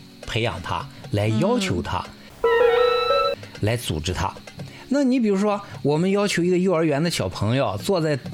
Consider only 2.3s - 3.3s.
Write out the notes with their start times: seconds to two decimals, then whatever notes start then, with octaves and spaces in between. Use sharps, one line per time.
2.43 A#4 B5
2.51 A#5
2.60 B4 G#5
2.68 F#5
2.77 E6
3.10 C#5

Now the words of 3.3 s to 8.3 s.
来组织他。那你比如说，我们要求一个幼儿园的小朋友坐在